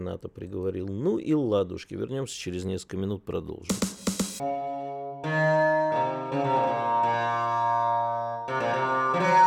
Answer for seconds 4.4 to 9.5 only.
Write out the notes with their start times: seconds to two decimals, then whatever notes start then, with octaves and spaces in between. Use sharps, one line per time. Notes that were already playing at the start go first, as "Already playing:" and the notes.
Already playing: C#3
5.24 D#3
5.92 A#2
5.96 C3
6.32 C#3
6.44 C3
6.56 A#2
6.67 A#2
7.03 A#2
8.48 C3
8.60 A#2
8.74 C3
9.14 F3
9.20 F#3